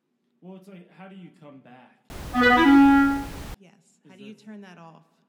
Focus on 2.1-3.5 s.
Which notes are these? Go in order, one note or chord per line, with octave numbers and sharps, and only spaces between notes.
B3
B4
B3
E4
C#4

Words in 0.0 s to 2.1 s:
Well, it's like, how do you come back?